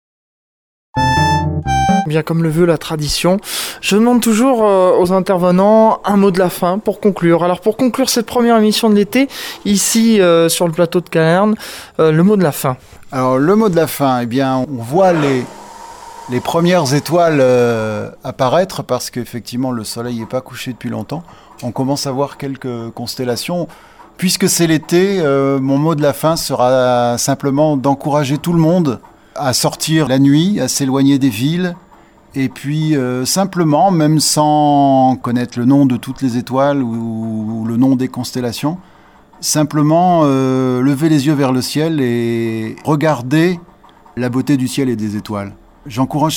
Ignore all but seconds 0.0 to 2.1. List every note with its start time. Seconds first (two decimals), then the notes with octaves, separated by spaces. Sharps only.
0.97 E1 C3 A5
1.16 F2 D3 D#3
1.66 C2 G5
1.89 F#3 G#3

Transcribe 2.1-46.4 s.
bien comme le veut la tradition, je demande toujours aux intervenants un mot de la fin pour conclure. Alors pour conclure cette première émission de l'été, ici sur le plateau de Calerne, euh, le mot de la fin. Alors le mot de la fin, eh bien on voit les, les premières étoiles euh, apparaître parce qu'effectivement le soleil n'est pas couché depuis longtemps. On commence à voir quelques constellations. Puisque c'est l'été, euh, mon mot de la fin sera simplement d'encourager tout le monde à sortir la nuit, à s'éloigner des villes, et puis euh, simplement, même sans connaître le nom de toutes les étoiles ou, ou le nom des constellations, simplement lever les yeux vers le ciel et regarder la beauté du ciel et des étoiles. J'encourage